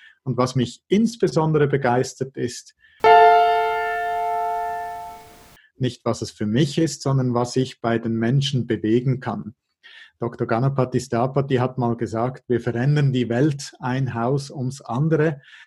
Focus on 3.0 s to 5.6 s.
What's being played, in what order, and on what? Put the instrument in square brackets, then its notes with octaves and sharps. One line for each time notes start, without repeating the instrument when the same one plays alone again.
[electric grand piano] A4 F5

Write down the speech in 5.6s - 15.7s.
nicht was es für mich ist, sondern was ich bei den Menschen bewegen kann. Dr. Ganapati Stapati hat mal gesagt, wir verändern die Welt ein Haus ums andere.